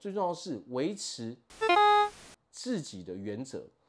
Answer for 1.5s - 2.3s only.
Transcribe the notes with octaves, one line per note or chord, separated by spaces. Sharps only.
A4
F4
G#4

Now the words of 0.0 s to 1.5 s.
最重要是维持